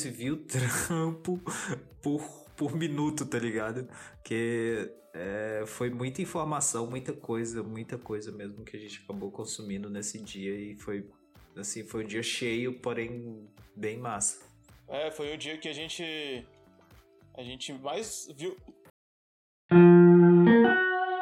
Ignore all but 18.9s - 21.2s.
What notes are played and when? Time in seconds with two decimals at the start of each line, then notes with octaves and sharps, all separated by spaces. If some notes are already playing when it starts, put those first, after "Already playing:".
19.71 F3
20.47 A#3
20.64 F#4